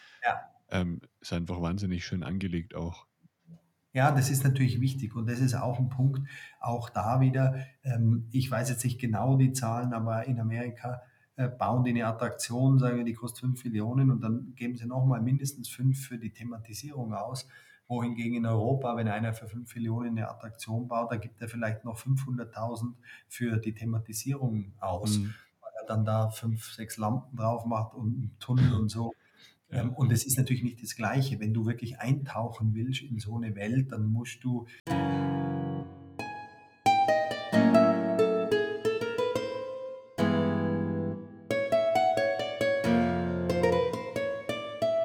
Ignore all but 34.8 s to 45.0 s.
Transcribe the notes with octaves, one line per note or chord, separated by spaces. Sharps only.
F#2 C#3 E3
G#5
G5
D#5
D5
A2 F#3 A#3 C#4 D#5
E5
A4
G#4
A4
A#4
B4
C5
G2 E3 G#3 B3
C#5
E5
F#5
C#5
D5
C#5
F2 C3 F3 A#3
C5
A#4
B4
C5
C#5
D5
E5